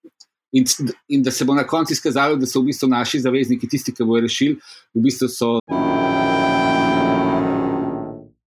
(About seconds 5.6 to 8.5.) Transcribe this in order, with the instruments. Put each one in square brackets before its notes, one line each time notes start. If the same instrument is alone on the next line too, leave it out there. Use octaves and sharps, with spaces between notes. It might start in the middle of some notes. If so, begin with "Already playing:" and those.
[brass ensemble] A#1 A2 D#3 [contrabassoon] F#2 [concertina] E4 [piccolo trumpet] G5